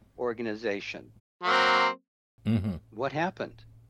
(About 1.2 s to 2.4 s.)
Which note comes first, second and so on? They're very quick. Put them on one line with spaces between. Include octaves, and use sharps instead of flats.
F#3 A#3 C4